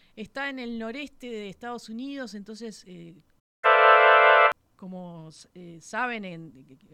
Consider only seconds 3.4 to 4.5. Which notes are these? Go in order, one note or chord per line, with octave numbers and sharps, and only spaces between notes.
A4 B4 C5 D5 E5 F5